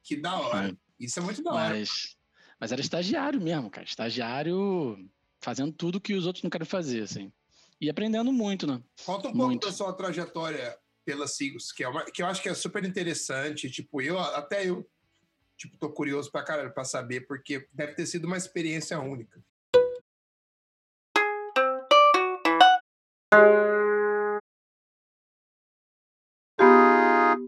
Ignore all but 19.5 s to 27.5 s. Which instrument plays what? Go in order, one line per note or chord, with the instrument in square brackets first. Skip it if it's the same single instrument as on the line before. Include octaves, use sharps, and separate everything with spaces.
[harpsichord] B4
[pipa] G#4
C4
D5
F#4
E3
F#5
[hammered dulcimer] G#3
[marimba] B3 G4 [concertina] D#4 F4 G#4